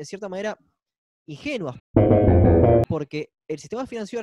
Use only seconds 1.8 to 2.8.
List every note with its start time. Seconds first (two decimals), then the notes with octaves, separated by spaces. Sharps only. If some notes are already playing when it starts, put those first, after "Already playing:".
1.96 G#2
2.10 G#2
2.27 F2
2.44 E2
2.63 A#2